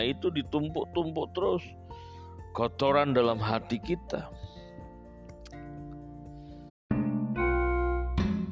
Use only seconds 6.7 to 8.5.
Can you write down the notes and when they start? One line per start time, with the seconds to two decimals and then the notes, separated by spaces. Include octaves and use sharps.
6.91 C3 G#3 A3 D4
7.36 B1 F4 B4 F#5 G5
8.17 F2 F#3 G#3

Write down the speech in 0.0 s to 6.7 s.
itu ditumpuk-tumpuk terus kotoran dalam hati kita.